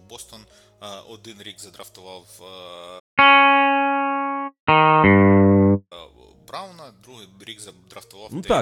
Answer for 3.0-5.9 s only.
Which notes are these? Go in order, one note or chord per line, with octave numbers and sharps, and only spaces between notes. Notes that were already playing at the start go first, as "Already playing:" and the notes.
C#4
D#3
G2